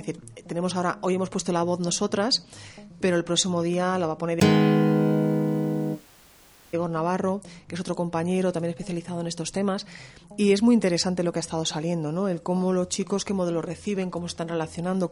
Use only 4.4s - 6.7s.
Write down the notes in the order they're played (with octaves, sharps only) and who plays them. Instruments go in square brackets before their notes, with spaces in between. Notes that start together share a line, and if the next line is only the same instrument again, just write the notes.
[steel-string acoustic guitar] D#3 G#3 B3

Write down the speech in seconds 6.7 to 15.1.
Igor Navarro, que es otro compañero también especializado en estos temas. Y es muy interesante lo que ha estado saliendo, ¿no? El cómo los chicos, qué modelos reciben, cómo están relacionando,